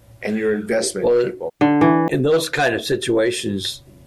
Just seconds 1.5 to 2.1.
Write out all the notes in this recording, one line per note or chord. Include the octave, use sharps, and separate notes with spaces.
D3
E3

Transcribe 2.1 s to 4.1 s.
In those kind of situations,